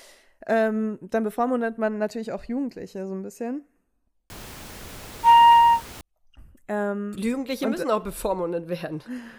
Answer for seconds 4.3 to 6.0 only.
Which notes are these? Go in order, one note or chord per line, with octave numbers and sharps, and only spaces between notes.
A#5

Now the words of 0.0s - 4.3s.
Ähm, dann bevormundet man natürlich auch Jugendliche so ein bisschen.